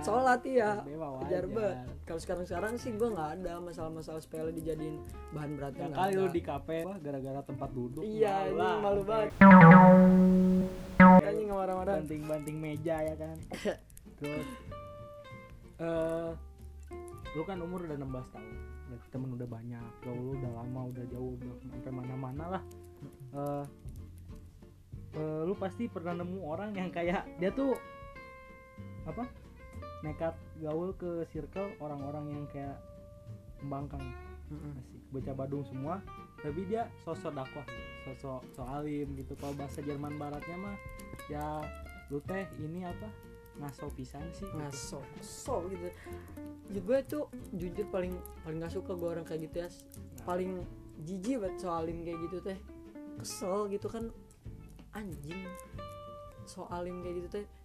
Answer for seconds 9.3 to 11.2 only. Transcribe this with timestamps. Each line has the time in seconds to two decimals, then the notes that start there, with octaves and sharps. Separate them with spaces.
9.41 G3
9.51 F#3
9.61 E3
9.71 F#3
11.00 F#3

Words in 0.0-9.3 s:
sholat iya. Wajar wajar. banget. kalau sekarang sekarang sih gue nggak ada masalah-masalah sepele dijadiin bahan beratnya Ya kali lu di kafe wah gara-gara tempat duduk Iya, anjing, malu banget,